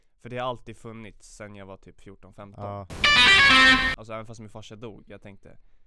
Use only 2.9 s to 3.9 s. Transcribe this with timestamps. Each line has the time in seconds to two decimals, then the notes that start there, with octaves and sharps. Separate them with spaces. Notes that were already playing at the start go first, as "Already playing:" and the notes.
3.05 D5
3.17 B3
3.28 G4
3.39 C#5
3.51 C4